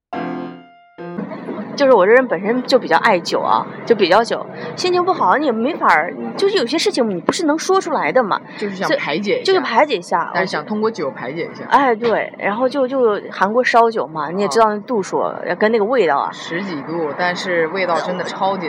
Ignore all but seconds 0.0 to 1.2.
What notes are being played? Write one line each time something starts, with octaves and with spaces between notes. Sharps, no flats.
D2 C3 F3 F5
F3